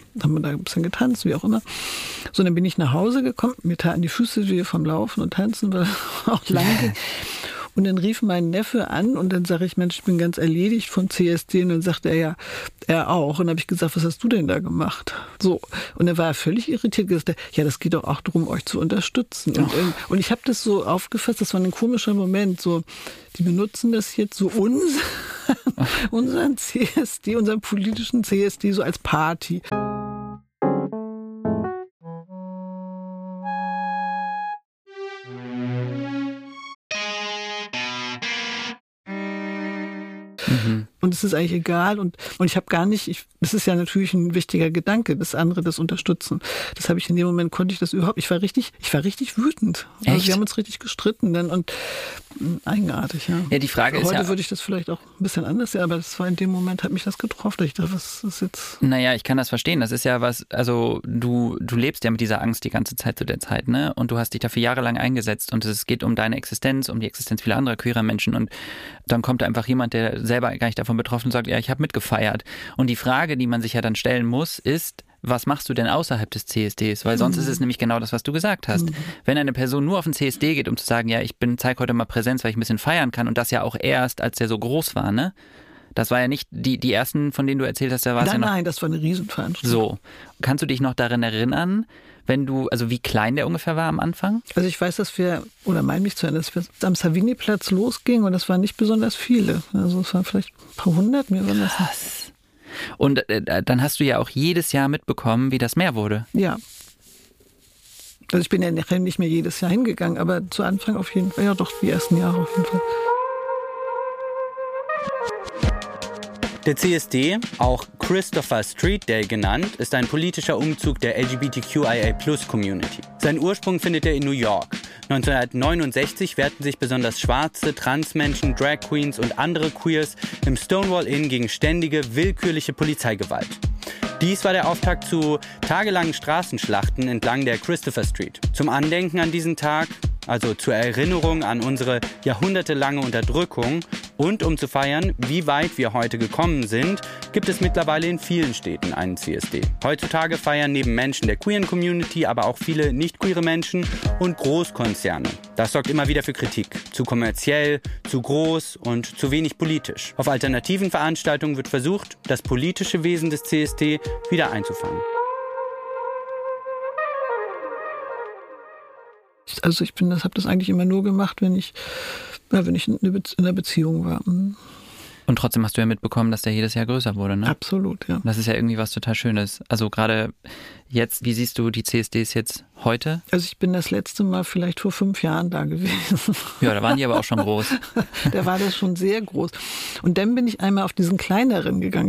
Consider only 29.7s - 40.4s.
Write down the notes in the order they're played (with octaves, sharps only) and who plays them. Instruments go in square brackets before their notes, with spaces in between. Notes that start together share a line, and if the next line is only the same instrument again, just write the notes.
[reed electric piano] C#2 C3 G#3 G#5 D#6
D3 F#3 G3 C4 C#4 G#4
A3
F2 A2 G#3 A3
F#4
[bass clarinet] E3
F#3
[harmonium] G#5
[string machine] G4
B2
C#4
C#6
[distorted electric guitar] G#3 D#5
B2
A#3 B3
[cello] G3 D#4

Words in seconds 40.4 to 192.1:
Mhm. Und es ist eigentlich egal. Und, und ich habe gar nicht, ich, das ist ja natürlich ein wichtiger Gedanke, dass andere das unterstützen. Das habe ich in dem Moment, konnte ich das überhaupt, ich war richtig, ich war richtig wütend. Also Echt? Also wir haben uns richtig gestritten dann und hm, eigenartig, ja. Ja, die Frage Heute ist ja. würde ich das vielleicht auch ein bisschen anders sehen, aber das war in dem Moment, hat mich das getroffen. Ich dachte, was ist jetzt? Naja, ich kann das verstehen. Das ist ja was, also du, du lebst ja mit dieser Angst die ganze Zeit zu der Zeit, ne? Und du hast dich dafür jahrelang eingesetzt und es geht um deine Existenz, um die Existenz vieler anderer queerer Menschen und dann kommt da einfach jemand, der selber gar nicht davon betroffen und sagt, ja, ich habe mitgefeiert. Und die Frage, die man sich ja dann stellen muss, ist, was machst du denn außerhalb des CSDs? Weil sonst mhm. ist es nämlich genau das, was du gesagt hast. Mhm. Wenn eine Person nur auf den CSD geht, um zu sagen, ja, ich bin, zeig heute mal Präsenz, weil ich ein bisschen feiern kann und das ja auch erst, als der so groß war, ne? Das war ja nicht die, die ersten, von denen du erzählt hast, da war es ja noch. Nein, das war eine Riesenveranstaltung. So. Kannst du dich noch daran erinnern, wenn du, also wie klein der ungefähr war am Anfang? Also ich weiß, dass wir, oder mein mich zu erinnern, dass wir am Savini-Platz losgingen und das waren nicht besonders viele. Also es waren vielleicht ein paar hundert, mir war das. Krass. Und äh, dann hast du ja auch jedes Jahr mitbekommen, wie das mehr wurde. Ja. Also ich bin ja nicht mehr jedes Jahr hingegangen, aber zu Anfang auf jeden Fall, ja doch, die ersten Jahre auf jeden Fall. Der CSD, auch Christopher Street Day genannt, ist ein politischer Umzug der LGBTQIA-Plus-Community. Sein Ursprung findet er in New York. 1969 wehrten sich besonders schwarze, Transmenschen, Drag Queens und andere Queers im Stonewall Inn gegen ständige, willkürliche Polizeigewalt. Dies war der Auftakt zu tagelangen Straßenschlachten entlang der Christopher Street. Zum Andenken an diesen Tag also zur Erinnerung an unsere jahrhundertelange Unterdrückung und um zu feiern, wie weit wir heute gekommen sind, gibt es mittlerweile in vielen Städten einen CSD. Heutzutage feiern neben Menschen der queeren Community aber auch viele nicht queere Menschen und Großkonzerne. Das sorgt immer wieder für Kritik. Zu kommerziell, zu groß und zu wenig politisch. Auf alternativen Veranstaltungen wird versucht, das politische Wesen des CSD wieder einzufangen. Also ich bin das, habe das eigentlich immer nur gemacht, wenn ich, ja, wenn ich in einer Beziehung war. Mhm. Und trotzdem hast du ja mitbekommen, dass der jedes Jahr größer wurde, ne? Absolut, ja. Das ist ja irgendwie was total Schönes. Also gerade jetzt, wie siehst du die CSDs jetzt heute? Also ich bin das letzte Mal vielleicht vor fünf Jahren da gewesen. Ja, da waren die aber auch schon groß. da war das schon sehr groß. Und dann bin ich einmal auf diesen kleineren gegangen.